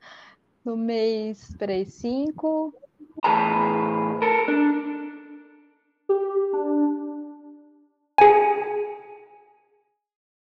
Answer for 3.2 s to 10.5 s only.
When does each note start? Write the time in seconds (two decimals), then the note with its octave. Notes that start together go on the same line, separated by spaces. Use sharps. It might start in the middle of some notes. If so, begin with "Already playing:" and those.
3.24 A2 E3 G#4 B4 A5 A#5
4.22 A4 A#4
4.48 D4
6.09 G4
6.53 D4
8.18 G#4 G#5